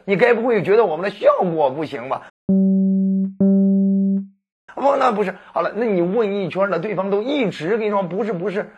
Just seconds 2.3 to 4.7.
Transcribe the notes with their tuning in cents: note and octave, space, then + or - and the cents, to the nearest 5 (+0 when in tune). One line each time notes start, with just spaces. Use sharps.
G3 -35
G3 -10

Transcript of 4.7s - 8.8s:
不，那不是。好了，那你问一圈呢，对方都一直跟你说不是不是。